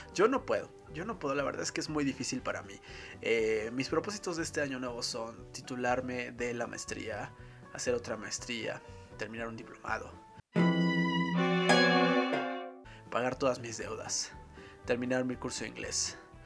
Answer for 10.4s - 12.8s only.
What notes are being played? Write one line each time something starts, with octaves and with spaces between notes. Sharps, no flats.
F2 E3 F3 G#3 B5
C4 F#4 D5
B3 C#5 G#5
C5 F5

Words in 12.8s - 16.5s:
pagar todas mis deudas, terminar mi curso de inglés,